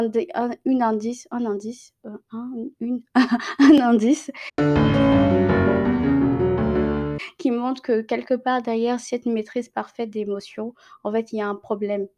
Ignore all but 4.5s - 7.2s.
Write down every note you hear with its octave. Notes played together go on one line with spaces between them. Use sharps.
D3
A1
C#4
G2
F#3
F#1
G3
E2
C#3
E1
F#3
D2
D3